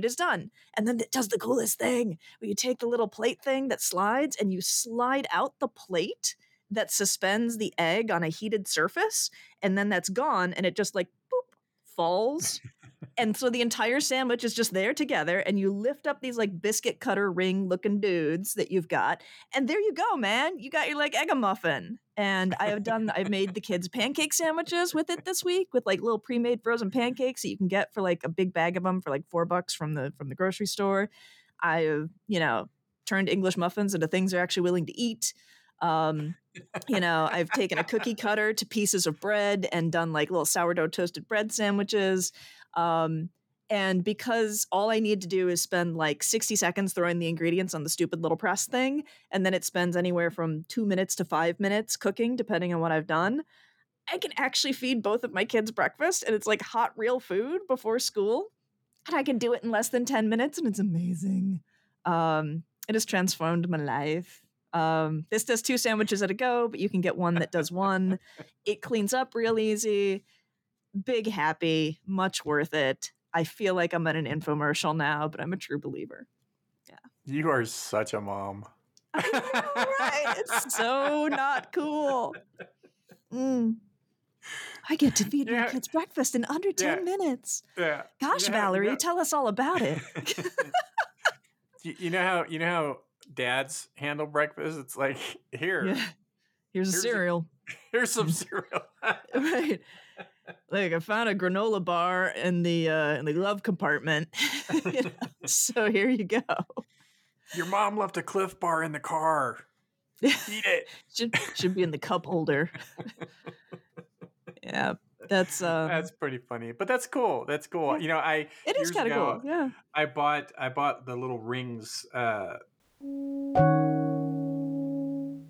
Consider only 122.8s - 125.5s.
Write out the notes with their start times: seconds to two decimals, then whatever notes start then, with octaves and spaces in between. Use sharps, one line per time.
123.03 C#4
123.55 D#3 C#5 F#5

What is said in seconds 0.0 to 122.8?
is done. And then it does the coolest thing where you take the little plate thing that slides and you slide out the plate that suspends the egg on a heated surface, and then that's gone, and it just like boop falls. and so the entire sandwich is just there together, and you lift up these like biscuit cutter ring looking dudes that you've got, and there you go, man. You got your like egg muffin. And I have done, I've made the kids pancake sandwiches with it this week with like little pre-made frozen pancakes that you can get for like a big bag of them for like four bucks from the from the grocery store. I've, you know, turned English muffins into things they're actually willing to eat. Um, you know, I've taken a cookie cutter to pieces of bread and done like little sourdough toasted bread sandwiches. Um, and because all I need to do is spend like 60 seconds throwing the ingredients on the stupid little press thing, and then it spends anywhere from two minutes to five minutes cooking, depending on what I've done, I can actually feed both of my kids breakfast and it's like hot, real food before school. And I can do it in less than 10 minutes, and it's amazing. Um, it has transformed my life. Um, this does two sandwiches at a go, but you can get one that does one. it cleans up real easy. Big happy, much worth it. I feel like I'm at an infomercial now, but I'm a true believer. Yeah. You are such a mom. right? It's so not cool. Mm. I get to feed Yeah. my kids breakfast in under 10 Yeah. minutes. Yeah. Gosh, You know Valerie, you know- tell us all about it. You, know how you know how dads handle breakfast? It's like here, yeah. Here's a Here's a- cereal. here's some cereal. right. Like I found a granola bar in the uh, in the glove compartment. You know, so here you go. Your mom left a Clif Bar in the car. Eat it. Should should be in the cup holder. yeah, that's uh, That's pretty funny, but that's cool. That's cool. Yeah. You know, I it is kind of cool. Yeah. I bought I bought the little rings, uh,